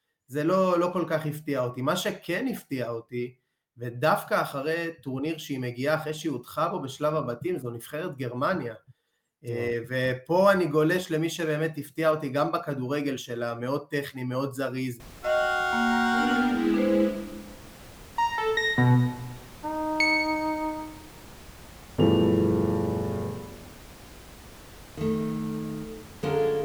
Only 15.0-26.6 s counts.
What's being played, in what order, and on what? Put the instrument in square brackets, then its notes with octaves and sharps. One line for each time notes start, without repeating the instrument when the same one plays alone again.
[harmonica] F#4 F5 G5 [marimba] D#5
[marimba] A#3 [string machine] A#5
[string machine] B3 D4 A#4
G#3 E4
[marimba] D4 B4 C5
[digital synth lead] A#5
A4
A#6
B2
[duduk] D#4
[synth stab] C#7
[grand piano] E1 G2 E3 F3 A3 F7
[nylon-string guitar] D#3 A3
D3 G#3 C#4 F4 A4 A#4